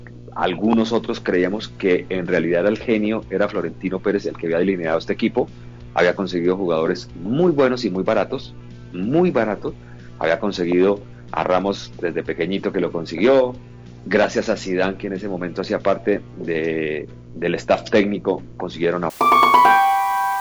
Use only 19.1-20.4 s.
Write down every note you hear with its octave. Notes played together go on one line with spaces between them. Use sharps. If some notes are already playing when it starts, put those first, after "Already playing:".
D6
C#6
C#6
B5
G5